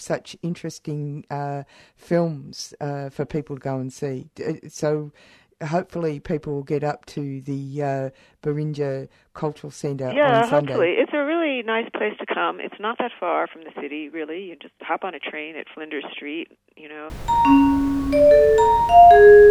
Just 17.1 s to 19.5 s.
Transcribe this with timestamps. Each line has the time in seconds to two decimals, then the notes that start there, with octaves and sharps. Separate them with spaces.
17.28 A#5
17.45 C#4
18.13 D5
18.31 A4
18.58 A#5
18.89 F5
19.11 G#4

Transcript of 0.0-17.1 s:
such interesting uh, films uh, for people to go and see. Uh, So hopefully people will get up to the uh, Burrinja Cultural Centre Yeah, on Sunday. hopefully. It's a really nice place to come. It's not that far from the city, really. You just hop on a train at Flinders Street, you know,